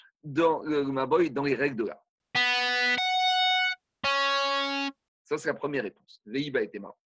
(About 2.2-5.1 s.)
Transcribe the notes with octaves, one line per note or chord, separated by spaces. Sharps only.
B3
F#5
C#4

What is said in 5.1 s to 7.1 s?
Ça, c'est la première réponse. Veiba marre.